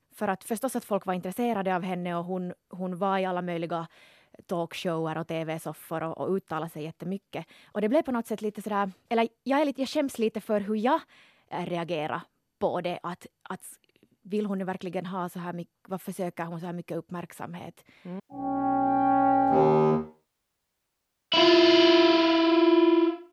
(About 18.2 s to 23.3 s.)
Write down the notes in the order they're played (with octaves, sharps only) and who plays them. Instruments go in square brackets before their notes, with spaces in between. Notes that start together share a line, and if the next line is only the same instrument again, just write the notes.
[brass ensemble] B1 C#4 G5
[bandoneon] D#2
[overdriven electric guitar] E4 F4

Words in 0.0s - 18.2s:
För att förstås att folk var intresserade av henne och hon, hon var i alla möjliga talkshower och tv-soffor och, och uttalade sig jättemycket. Och det blev på något sätt lite sådär, eller jag, är lite, jag skäms lite för hur jag eh, reagerade på det. Att, att vill hon verkligen ha så här mycket, varför söker hon så här mycket uppmärksamhet?